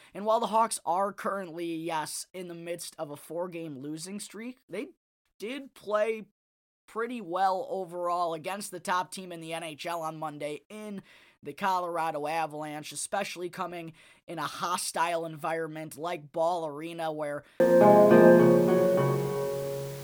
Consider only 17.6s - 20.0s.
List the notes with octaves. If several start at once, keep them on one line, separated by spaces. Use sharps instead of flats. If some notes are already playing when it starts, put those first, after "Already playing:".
Already playing: F3 A#3 C4
C3 G#3
F3 A#3
C#3
F#3
C#3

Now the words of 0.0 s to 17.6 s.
And while the Hawks are currently, yes, in the midst of a four game losing streak, they did play pretty well overall against the top team in the NHL on Monday in the Colorado Avalanche, especially coming in a hostile environment like Ball Arena where